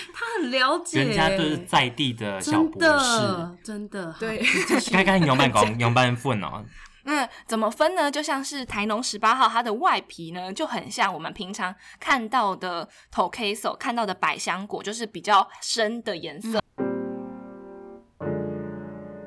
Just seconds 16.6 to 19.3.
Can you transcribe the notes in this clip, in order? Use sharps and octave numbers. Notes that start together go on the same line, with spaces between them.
A#2 G3 C4
F#2 D3 F3 G#3